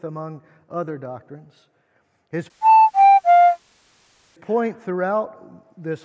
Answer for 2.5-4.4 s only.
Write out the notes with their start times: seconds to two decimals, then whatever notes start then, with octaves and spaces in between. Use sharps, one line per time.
2.63 A5
2.95 G5
3.25 F5